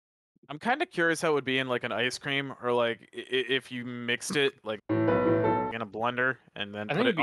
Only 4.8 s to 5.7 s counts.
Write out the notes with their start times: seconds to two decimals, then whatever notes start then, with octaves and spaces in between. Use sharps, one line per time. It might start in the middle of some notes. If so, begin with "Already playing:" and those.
4.89 A2 E3
5.08 B1 B4
5.25 A2 E3
5.43 B1 A4